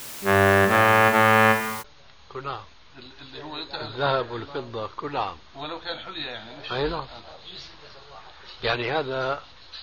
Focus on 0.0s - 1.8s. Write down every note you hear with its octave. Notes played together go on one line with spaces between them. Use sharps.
G2
A2
A2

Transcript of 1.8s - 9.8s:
كل عام. اللي هو الذهب والفضة كل عام. ولو كان حلية يعني. مش أي نعم. يعني هذا